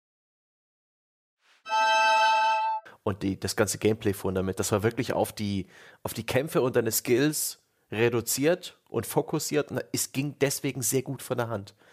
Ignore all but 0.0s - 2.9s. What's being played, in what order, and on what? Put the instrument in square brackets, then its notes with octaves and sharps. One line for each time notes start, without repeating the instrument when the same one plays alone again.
[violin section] E5 E6 G6 [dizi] A5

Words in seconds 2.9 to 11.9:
und die, das ganze Gameplay-Fundament. Das war wirklich auf die, auf die Kämpfe und deine Skills reduziert und fokussiert und es ging deswegen sehr gut von der Hand.